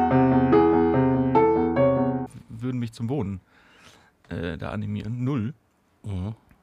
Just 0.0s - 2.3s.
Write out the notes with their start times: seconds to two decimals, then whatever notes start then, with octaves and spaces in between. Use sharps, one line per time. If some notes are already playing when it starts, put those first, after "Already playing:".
Already playing: E2 F#4
0.11 C3
0.31 E2
0.52 E3 G#4
0.73 E2
0.94 C3
1.14 E2
1.35 E3 A4
1.56 E2
1.76 C3 C#5
1.97 E2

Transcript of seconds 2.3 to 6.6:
würden mich zum Wohnen äh, da animieren. Null. Mhm.